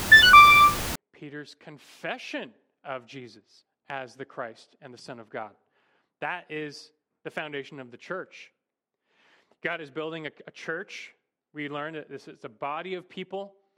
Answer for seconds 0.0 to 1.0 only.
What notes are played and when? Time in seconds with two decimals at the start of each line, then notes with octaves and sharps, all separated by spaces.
0.12 A6
0.22 F#6
0.33 D6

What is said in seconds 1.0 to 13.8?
Peter's confession of Jesus as the Christ and the Son of God. That is the foundation of the church. God is building a, a church. We learn that this is a body of people